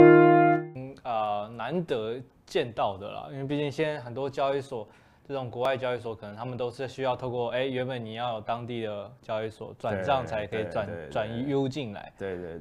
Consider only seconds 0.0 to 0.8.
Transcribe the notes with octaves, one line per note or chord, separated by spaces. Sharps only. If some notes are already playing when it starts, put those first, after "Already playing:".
Already playing: D#3 F4